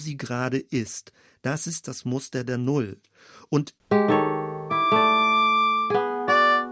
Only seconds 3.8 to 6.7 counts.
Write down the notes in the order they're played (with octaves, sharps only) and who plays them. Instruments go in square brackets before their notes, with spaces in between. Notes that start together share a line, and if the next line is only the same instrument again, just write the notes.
[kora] G#3 G4
D#3 A4 C#5
[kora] E4 [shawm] D6
[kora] A3 D5
B3 G#4
[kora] F#4 [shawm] D5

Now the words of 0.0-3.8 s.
sie gerade ist. Das ist das Muster der Null. Und